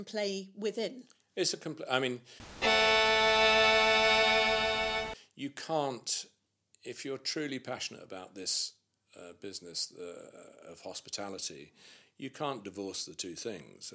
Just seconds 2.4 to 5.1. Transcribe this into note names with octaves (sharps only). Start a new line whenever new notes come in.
A3 F#5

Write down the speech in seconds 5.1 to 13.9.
you can't if you're truly passionate about this uh, business uh, of hospitality, you can't divorce the two things.